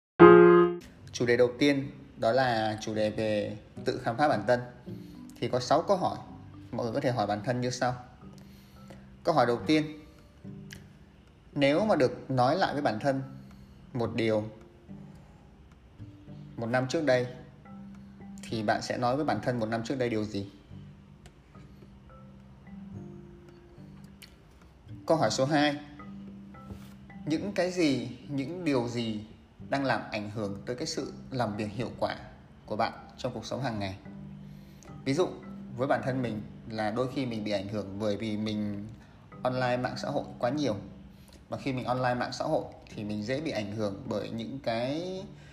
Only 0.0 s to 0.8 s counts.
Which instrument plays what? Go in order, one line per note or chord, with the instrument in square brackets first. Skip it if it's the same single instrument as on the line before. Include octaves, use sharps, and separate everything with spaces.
[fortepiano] F3 G#4 C6